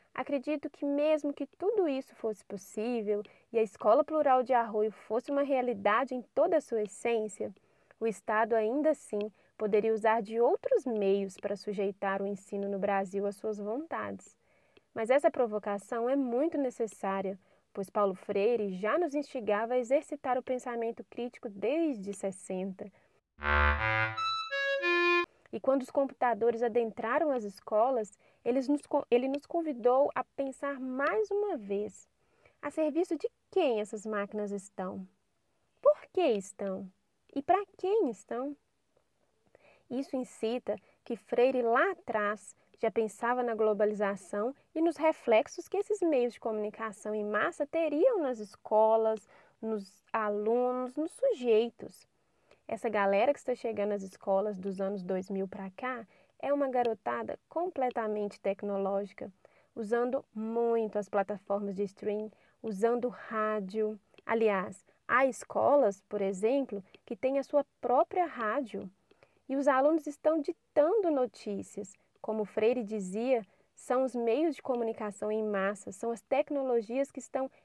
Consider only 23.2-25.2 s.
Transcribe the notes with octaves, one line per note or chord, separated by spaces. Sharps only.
D2
A2
E6
C#5
F4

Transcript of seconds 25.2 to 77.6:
E quando os computadores adentraram as escolas, ele nos convidou a pensar mais uma vez a serviço de quem essas máquinas estão? Por que estão? E para quem estão? Isso incita que Freire lá atrás já pensava na globalização e nos reflexos que esses meios de comunicação em massa teriam nas escolas, nos alunos, nos sujeitos. Essa galera que está chegando às escolas dos anos 2000 para cá é uma garotada completamente tecnológica, usando muito as plataformas de streaming, usando rádio. Aliás, há escolas, por exemplo, que têm a sua própria rádio e os alunos estão ditando notícias. Como Freire dizia, são os meios de comunicação em massa, são as tecnologias que estão